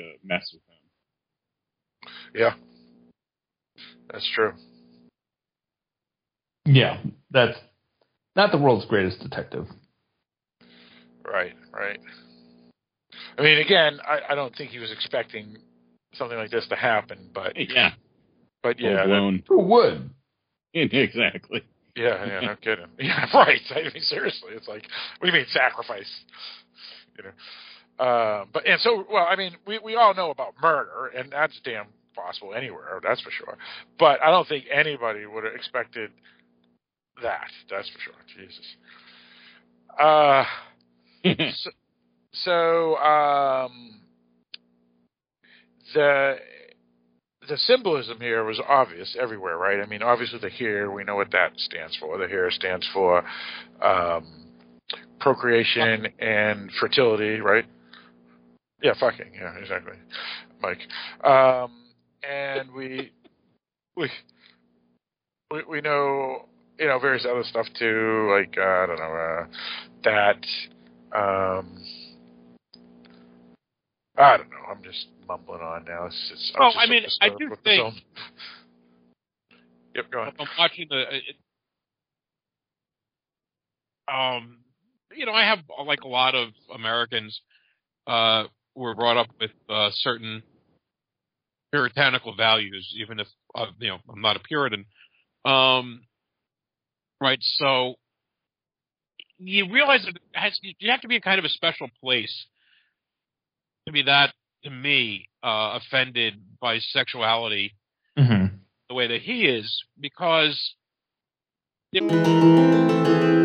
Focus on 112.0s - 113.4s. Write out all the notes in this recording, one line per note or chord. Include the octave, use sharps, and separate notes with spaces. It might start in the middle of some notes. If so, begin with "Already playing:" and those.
Already playing: G#3 E4
E3 B4
E3 A#4
E3
C4
A3
E3 A4
E3 G#4
C4